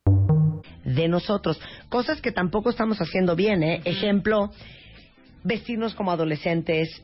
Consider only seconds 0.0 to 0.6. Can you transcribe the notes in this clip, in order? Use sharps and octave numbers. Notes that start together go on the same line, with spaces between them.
G2
D#3